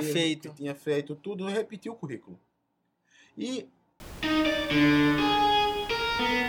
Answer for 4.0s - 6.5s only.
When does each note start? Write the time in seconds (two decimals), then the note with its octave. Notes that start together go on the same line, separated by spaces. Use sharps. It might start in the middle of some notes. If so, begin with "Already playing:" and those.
4.24 D#4
4.46 D5
4.71 D3
5.19 G#4
5.91 A#4
6.19 B3